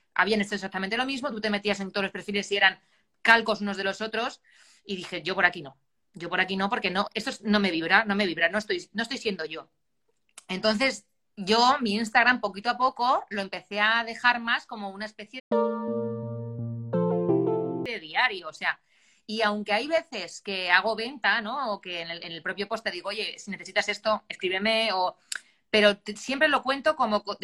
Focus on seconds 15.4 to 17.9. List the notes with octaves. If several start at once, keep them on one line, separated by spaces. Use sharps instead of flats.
A3 A#4 D5
A#2
A#2
A#2
F3 A4 C5
F4 A4
C3 E4 G4
F4 A4
C3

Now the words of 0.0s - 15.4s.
habían hecho exactamente lo mismo. Tú te metías en todos los perfiles y eran calcos unos de los otros. Y dije, yo por aquí no. Yo por aquí no, porque no, esto no me vibra, no me vibra, no estoy, no estoy siendo yo. Entonces, yo mi Instagram poquito a poco lo empecé a dejar más como una especie